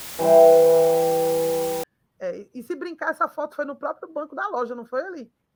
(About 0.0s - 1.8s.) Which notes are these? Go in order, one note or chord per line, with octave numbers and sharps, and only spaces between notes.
E3 G3 C5